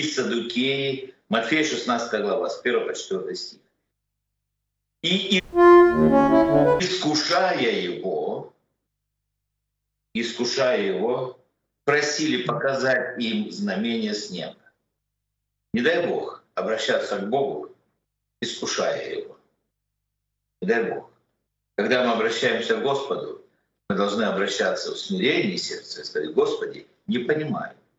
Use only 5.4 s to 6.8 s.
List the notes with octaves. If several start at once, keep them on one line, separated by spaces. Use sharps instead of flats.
F4
D#2
C#4
E4
D3
B4